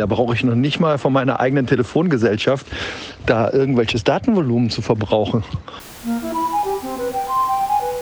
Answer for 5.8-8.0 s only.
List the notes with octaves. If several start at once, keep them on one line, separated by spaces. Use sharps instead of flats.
A#3
E4
B5
G#5
G4
C4
B4
G5
C6
G5
G#5
B4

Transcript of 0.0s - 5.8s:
Da brauche ich noch nicht mal von meiner eigenen Telefongesellschaft da irgendwelches Datenvolumen zu verbrauchen.